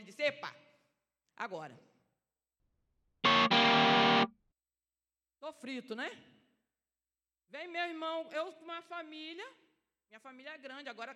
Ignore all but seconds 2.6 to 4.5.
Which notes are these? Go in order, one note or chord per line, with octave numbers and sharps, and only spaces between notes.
A#3 C#5
G3 A#3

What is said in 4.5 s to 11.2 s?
Estou frito, né? Vem meu irmão, eu com uma família, minha família é grande, agora,